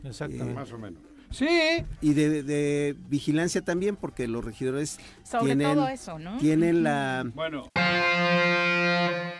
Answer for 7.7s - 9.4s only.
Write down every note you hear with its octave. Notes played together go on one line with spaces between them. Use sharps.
C5 F5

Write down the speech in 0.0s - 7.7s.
Exactamente. Más o menos. Sí. y de, de vigilancia también porque los regidores Sobre tienen, todo eso, ¿no? tienen la, Bueno.